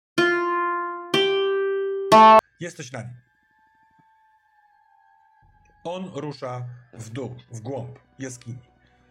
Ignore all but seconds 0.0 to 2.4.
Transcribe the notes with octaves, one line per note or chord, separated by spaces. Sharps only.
F4
G4
A3